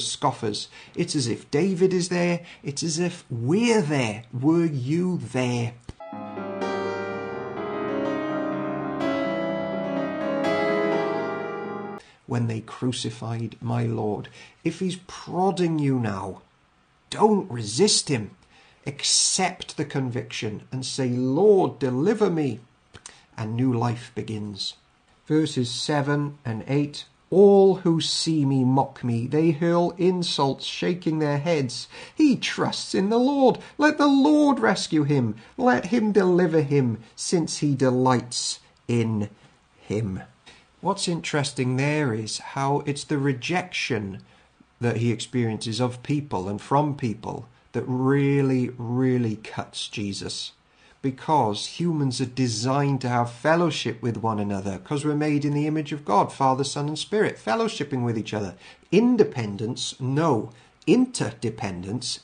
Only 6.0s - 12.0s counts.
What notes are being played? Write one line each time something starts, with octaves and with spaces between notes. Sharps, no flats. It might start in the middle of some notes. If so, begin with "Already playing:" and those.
Already playing: E5 G#5
G#2
G3
G#2 G4 A#4
G3
C#2
B2 G#3
C#2 E4 G#4
D#4
B2 G#3
C#4
C#2 D#4
C#3 G3
C#2
C#3 G3
G2 C#4 E4
E3 G3
G2
E3 G3
C#4
G2 D#4
E3 G#3 C#4
G2 E4 G#4
E3 G#3
A#2 G4 A#4
G#3
A#2
G#3